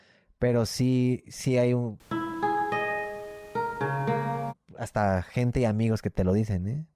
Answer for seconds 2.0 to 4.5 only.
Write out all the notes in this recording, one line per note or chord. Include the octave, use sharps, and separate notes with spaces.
E4
G#4
D#5
A#4
C#3
A#3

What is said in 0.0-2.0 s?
Pero sí, sí hay